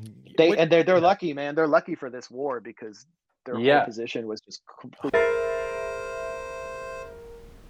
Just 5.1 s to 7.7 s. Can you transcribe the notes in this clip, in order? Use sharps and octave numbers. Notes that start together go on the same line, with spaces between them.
G#4 A#4 C5 E5 B5 A6 C7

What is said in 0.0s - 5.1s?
they and they're they're lucky, man. They're lucky for this war because their Yeah. whole position was just completely.